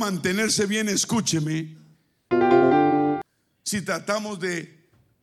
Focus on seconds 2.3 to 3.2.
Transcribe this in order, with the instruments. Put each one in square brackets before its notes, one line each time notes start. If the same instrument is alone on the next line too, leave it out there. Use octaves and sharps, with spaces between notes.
[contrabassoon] B2 [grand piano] F4
[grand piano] G4
[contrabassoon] C3 [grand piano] F4
[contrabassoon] C3
[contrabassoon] D3 [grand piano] G4
[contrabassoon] D3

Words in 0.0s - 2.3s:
mantenerse bien, escúcheme,